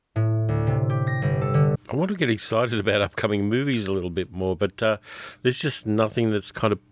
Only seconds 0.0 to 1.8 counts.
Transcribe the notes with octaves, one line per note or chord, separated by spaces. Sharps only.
A2
D2
C3
G4
A#6
G1
A4
D3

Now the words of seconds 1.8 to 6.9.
I want to get excited about upcoming movies a little bit more, but uh, there's just nothing that's kind of